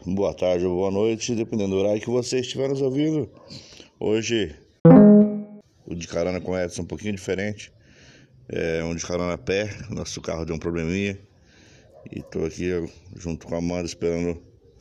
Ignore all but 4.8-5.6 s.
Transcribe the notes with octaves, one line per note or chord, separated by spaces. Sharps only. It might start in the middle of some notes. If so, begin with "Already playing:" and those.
E3
C4
G#3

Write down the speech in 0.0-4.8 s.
boa tarde ou boa noite, dependendo do horário que você estiver nos ouvindo. Hoje,